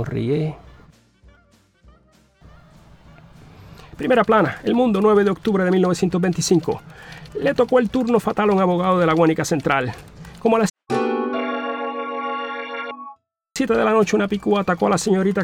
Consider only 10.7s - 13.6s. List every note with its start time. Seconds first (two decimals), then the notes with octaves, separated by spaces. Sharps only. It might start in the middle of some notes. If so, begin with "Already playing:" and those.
10.90 A#3 B3 D4 F#4 G4 A4 G#5 C#6
11.33 A#4 C#5 E5 F5